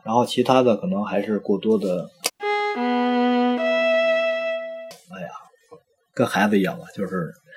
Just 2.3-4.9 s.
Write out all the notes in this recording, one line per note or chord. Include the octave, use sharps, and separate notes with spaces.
G#4
B3
E5